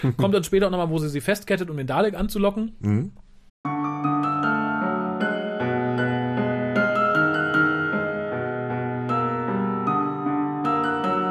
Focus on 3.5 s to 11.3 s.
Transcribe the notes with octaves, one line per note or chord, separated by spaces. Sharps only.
D3 C#6
D6
D3 D#6
E6
A3 F6
F#3
G#3 F#6
B2
B2 F#6
G#3
G#3 F6
E6
D#3 F6
F#6
D#3 F6
G#3
B2
B2
A#3 E6
G3
D3 D#6
D3
A#3 E6
F#6
F#3 E6